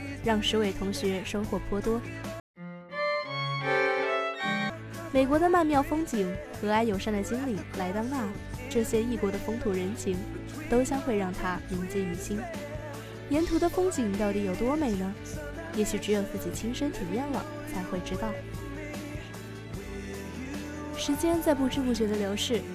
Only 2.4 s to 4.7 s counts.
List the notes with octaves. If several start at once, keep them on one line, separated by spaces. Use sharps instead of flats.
F3
D5 C6
C#3 C#6
C#4 G4 A4 B4 C5 G5
E5
D3 F3 G#3 G5 C#6 A#6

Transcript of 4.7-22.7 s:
美国的曼妙风景、和蔼友善的经理莱当娜，这些异国的风土人情，都将会让他铭记于心。沿途的风景到底有多美呢？也许只有自己亲身体验了，才会知道。时间在不知不觉的流逝，